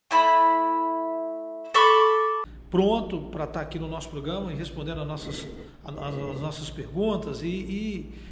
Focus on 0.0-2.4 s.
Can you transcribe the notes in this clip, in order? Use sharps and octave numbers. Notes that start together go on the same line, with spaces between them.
A3 E4 B5
A4 B5 C#6 D6